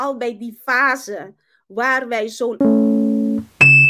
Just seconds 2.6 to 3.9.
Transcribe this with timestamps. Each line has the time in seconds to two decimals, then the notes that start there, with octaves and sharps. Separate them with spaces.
2.61 A3 C#4
3.61 C#3 E7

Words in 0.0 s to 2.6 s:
al bij die fase waar wij zo'n